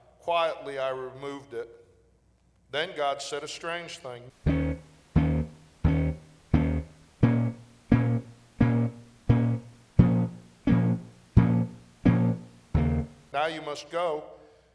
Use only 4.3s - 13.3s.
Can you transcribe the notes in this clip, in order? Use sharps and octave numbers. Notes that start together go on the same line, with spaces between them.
D#2 D#3 A#3 C#4
D#2 D#3 A#3 C#4
D#2 D#3 A#3 C#4
D#2 D#3 A#3 C#4
A#2 A#3 C#4
A#2 A#3 C#4
A#2 A#3 C#4
A#2 A#3 C#4
A#2 F3 A#3 C#4
A#2 F3 A#3 C#4
A#2 F3 A#3 C#4
A#2 F3 A#3 C#4
D#2 C#3 A#3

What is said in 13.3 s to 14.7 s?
Now you must go,